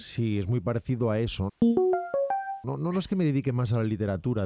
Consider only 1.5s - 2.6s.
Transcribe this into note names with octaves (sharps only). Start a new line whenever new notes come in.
A#3
F#4
F5
C#5
G5